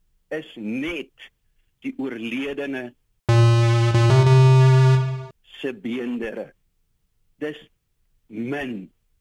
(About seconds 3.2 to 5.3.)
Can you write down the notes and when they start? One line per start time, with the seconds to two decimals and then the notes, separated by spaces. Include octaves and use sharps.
3.29 A#2
3.94 A#2
4.10 C3
4.26 C3